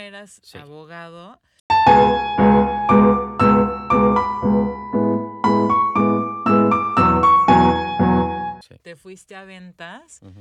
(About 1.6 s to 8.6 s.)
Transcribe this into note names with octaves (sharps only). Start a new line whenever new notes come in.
A5
C#2 B2 G#3 B3 G#5
C#2 B2 G#3 B3
C#2 B2 G#3 D6
C#2 B2 G#3 E6
C#2 B2 G#3 D6
B5
C#2 B2 G#3
A2 G#3 B3
A2 G#3 B3 B5
C#6
A2 G#3 B3 D6
A2 G#3 B3 E6
D6
E2 B2 F#3 E6
C#6
E2 B2 F#3 G#5
E2 B2 F#3